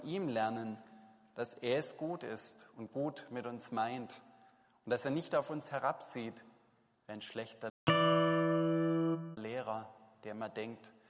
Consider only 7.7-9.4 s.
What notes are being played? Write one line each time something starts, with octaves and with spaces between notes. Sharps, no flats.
E3 D5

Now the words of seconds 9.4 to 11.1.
Lehrer, der immer denkt,